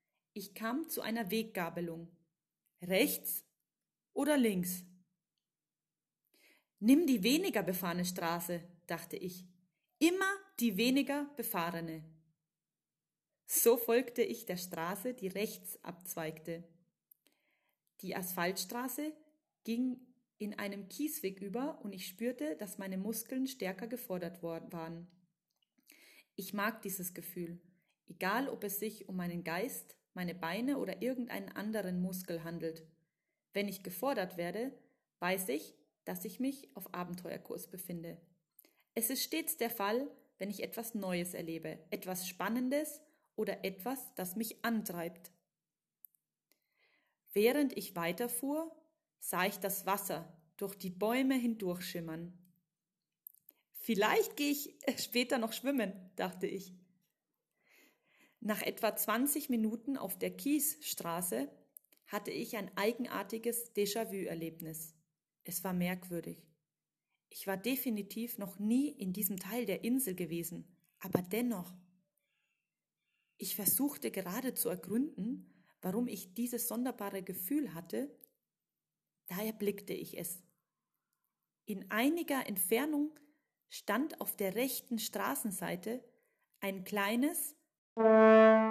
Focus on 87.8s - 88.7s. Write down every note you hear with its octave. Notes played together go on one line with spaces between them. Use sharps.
A3